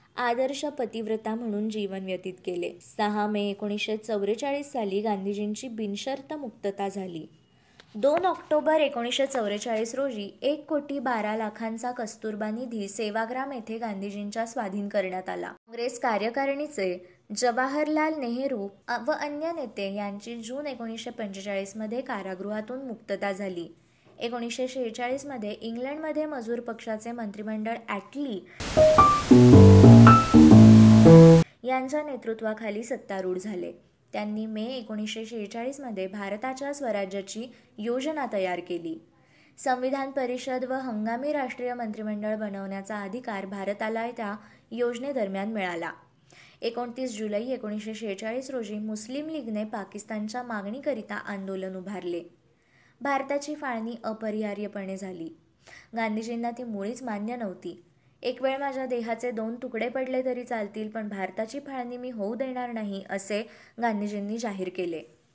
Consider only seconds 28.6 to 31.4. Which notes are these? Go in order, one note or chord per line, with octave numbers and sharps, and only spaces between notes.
D#5
D6
B2
G1
A#1
E6
D#2
A1
E3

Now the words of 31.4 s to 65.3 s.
यांच्या नेतृत्वाखाली सत्तारूढ झाले. त्यांनी मे एकोणीसशे शेहेचाळीसमध्ये भारताच्या स्वराज्याची योजना तयार केली. संविधान परिषद व हंगामी राष्ट्रीय मंत्रिमंडळ बनवण्याचा अधिकार भारताला त्या योजनेदरम्यान मिळाला. एकोणतीस जुलै एकोणीसशे शेहेचाळीस रोजी मुस्लिम लीगने पाकिस्तानच्या मागणीकरिता आंदोलन उभारले. भारताची फाळणी अपरिहार्यपणे झाली. गांधीजींना ती मुळीच मान्य नव्हती. एक वेळ माझ्या देहाचे दोन तुकडे पडले तरी चालतील पण भारताची फाळणी मी होऊ देणार नाही असे गांधीजींनी जाहीर केले.